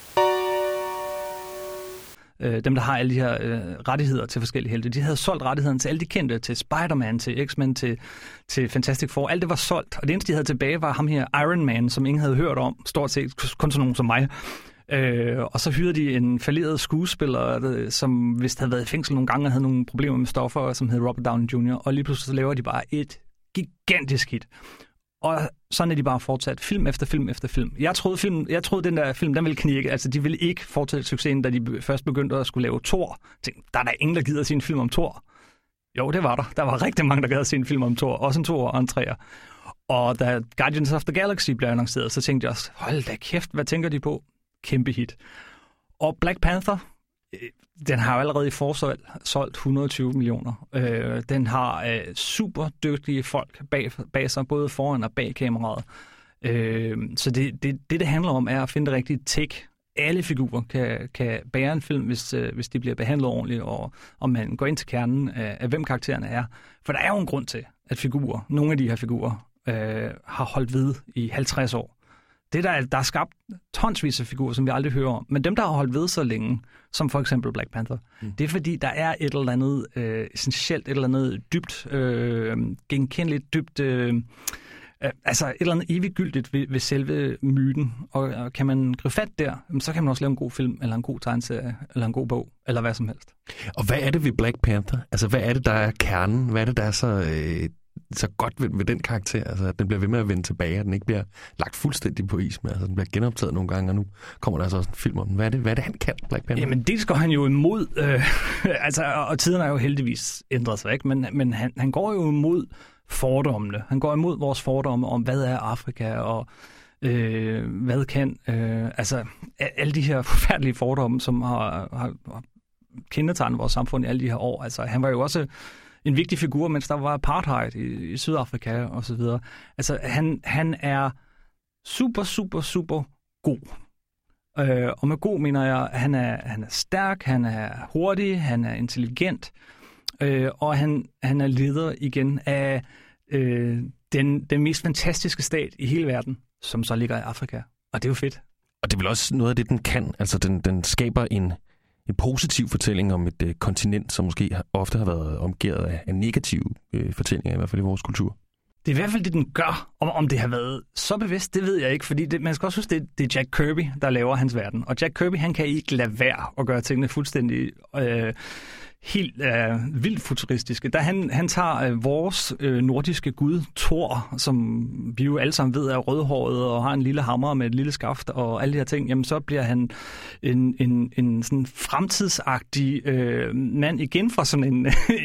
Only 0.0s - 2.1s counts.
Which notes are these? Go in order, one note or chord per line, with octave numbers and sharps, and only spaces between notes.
F#4 D5 A#5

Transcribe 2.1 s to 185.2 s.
øh, dem, der har alle de her øh, rettigheder til forskellige helte, de havde solgt rettighederne til alle de kendte, til Spider-Man, til X-Men, til, til Fantastic Four. Alt det var solgt, og det eneste, de havde tilbage, var ham her Iron Man, som ingen havde hørt om, stort set kun sådan nogen som mig. Øh, og så hyrede de en falderet skuespiller, øh, som vist havde været i fængsel nogle gange og havde nogle problemer med stoffer, som hed Robert Downey Jr., og lige pludselig så laver de bare et gigantisk hit. Og sådan er de bare fortsat. Film efter film efter film. Jeg troede, film, jeg troede den der film, den ville knirke. Altså, de ville ikke fortsætte succesen, da de først begyndte at skulle lave Thor. Tænkte, der er der ingen, der gider at se en film om Thor. Jo, det var der. Der var rigtig mange, der gad at se en film om Thor. Også en Thor og en træer. Og da Guardians of the Galaxy blev annonceret, så tænkte jeg også, hold da kæft, hvad tænker de på? Kæmpe hit. Og Black Panther, øh, den har allerede i forsolgt solgt 120 millioner. Øh, den har øh, super dygtige folk bag, bag sig, både foran og bag kameraet. Øh, så det, det, det, det handler om, er at finde det rigtige tæk. Alle figurer kan, kan bære en film, hvis, øh, hvis de bliver behandlet ordentligt, og, og man går ind til kernen af, af, hvem karaktererne er. For der er jo en grund til, at figurer, nogle af de her figurer, øh, har holdt ved i 50 år. Det der, der er skabt tonsvis af figurer, som vi aldrig hører om. Men dem, der har holdt ved så længe, som for eksempel Black Panther, mm. det er fordi, der er et eller andet øh, essentielt, et eller andet dybt, øh, genkendeligt, dybt... Øh, altså et eller andet eviggyldigt ved, ved selve myten. Og, og kan man gribe fat der, så kan man også lave en god film, eller en god tegneserie, eller en god bog, eller hvad som helst. Og hvad er det ved Black Panther? Altså, hvad er det, der er kernen? Hvad er det, der er så øh, så godt ved, ved den karakter, altså at den bliver ved med at vende tilbage, at den ikke bliver lagt fuldstændig på is med, altså den bliver genoptaget nogle gange, og nu kommer der altså også en film om den. Hvad er det, hvad er det han kan, Black Panther? Jamen det går han jo imod, øh, altså, og tiden er jo heldigvis ændret sig, ikke? men, men han, han går jo imod fordommene. Han går imod vores fordomme om, hvad er Afrika, og øh, hvad kan, øh, altså alle de her forfærdelige fordomme, som har, har, har kendetegnet vores samfund i alle de her år. Altså han var jo også en vigtig figur, mens der var apartheid i, i Sydafrika og så videre. Altså, han, han er super, super, super god. Øh, og med god mener jeg, at han er, han er stærk, han er hurtig, han er intelligent, øh, og han, han er leder igen af øh, den, den mest fantastiske stat i hele verden, som så ligger i Afrika. Og det er jo fedt. Og det er vel også noget af det, den kan. Altså, den, den skaber en, en positiv fortælling om et øh, kontinent, som måske ofte har været omgivet af, af negative øh, fortællinger, i hvert fald i vores kultur. Det er i hvert fald det, den gør. Om, om det har været så bevidst, det ved jeg ikke, fordi det, man skal også huske, det, det er Jack Kirby, der laver hans verden. Og Jack Kirby, han kan ikke lade være at gøre tingene fuldstændig øh, helt øh, vildt futuristiske. Da han, han tager øh, vores øh, nordiske gud, Thor, som vi jo alle sammen ved er rødhåret og har en lille hammer med et lille skaft og alle de her ting, jamen så bliver han en, en, en sådan fremtidsagtig øh, mand igen fra sådan en,